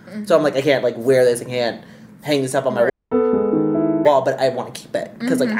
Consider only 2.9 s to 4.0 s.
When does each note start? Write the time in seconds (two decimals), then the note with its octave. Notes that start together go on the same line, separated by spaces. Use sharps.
3.11 B3 A4
3.33 G#3
3.53 D#3
3.74 E4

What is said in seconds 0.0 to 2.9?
Mm-hmm. So I'm like, I can't like wear this. I can't hang this up on my Right.